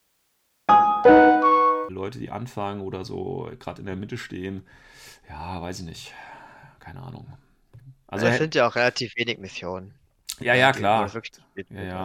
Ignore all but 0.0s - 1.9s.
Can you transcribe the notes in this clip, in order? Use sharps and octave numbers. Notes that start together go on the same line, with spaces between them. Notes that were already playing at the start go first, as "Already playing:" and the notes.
G#5 D#6
D#4 B4 F#5
C#6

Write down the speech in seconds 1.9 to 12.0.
Leute, die anfangen oder so gerade in der Mitte stehen, ja, weiß ich nicht. Keine Ahnung. Also, es sind ja auch relativ wenig Missionen. Ja, ja, klar. Ja, ja.